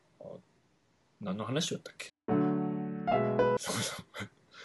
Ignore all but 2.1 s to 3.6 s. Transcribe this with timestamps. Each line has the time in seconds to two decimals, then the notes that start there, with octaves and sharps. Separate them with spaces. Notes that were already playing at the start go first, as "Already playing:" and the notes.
2.28 D3 F#3 A3
3.07 F5
3.11 B2 G#3 E5
3.39 B4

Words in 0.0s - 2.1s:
何の話だったっけ？